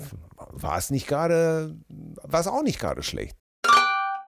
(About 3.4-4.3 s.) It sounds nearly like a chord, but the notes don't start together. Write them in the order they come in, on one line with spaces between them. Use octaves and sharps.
F6 D6 F#6 G5